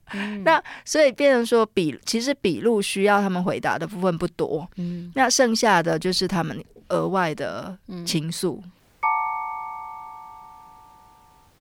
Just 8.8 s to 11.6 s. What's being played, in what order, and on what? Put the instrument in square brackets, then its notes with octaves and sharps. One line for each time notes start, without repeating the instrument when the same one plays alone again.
[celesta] F#5 A5 A#5 D6 C#7